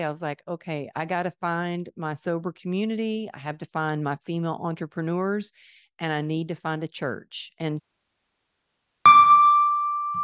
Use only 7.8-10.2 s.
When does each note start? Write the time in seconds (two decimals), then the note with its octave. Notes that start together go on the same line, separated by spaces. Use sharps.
9.06 D6